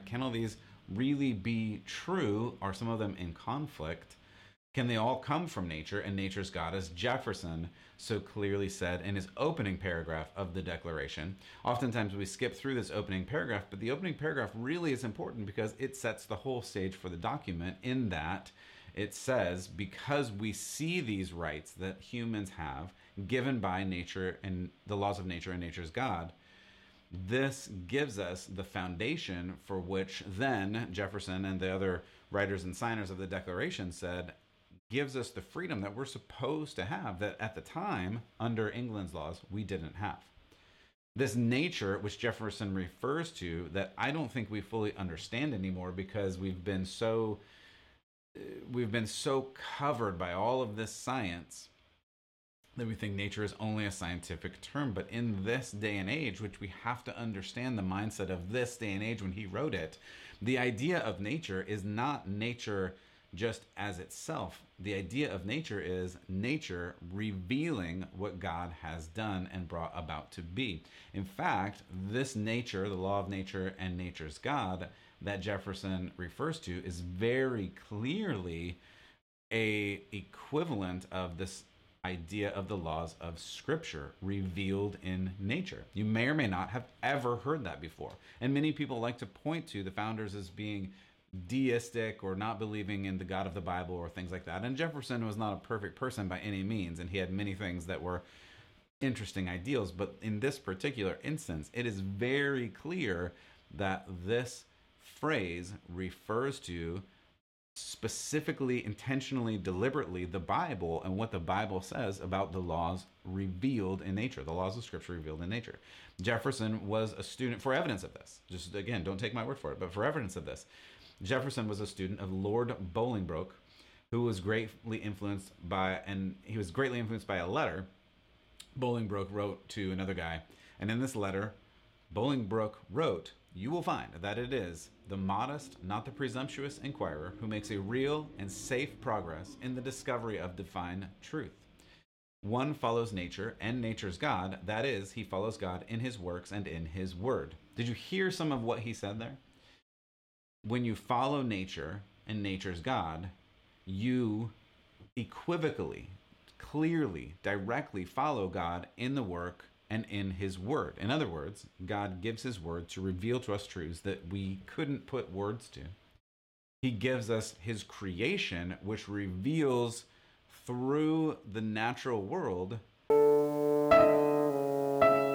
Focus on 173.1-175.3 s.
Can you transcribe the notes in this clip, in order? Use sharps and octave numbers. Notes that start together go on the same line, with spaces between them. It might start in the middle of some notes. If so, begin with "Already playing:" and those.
Already playing: D3 A4
E5
D#5
C#3
E5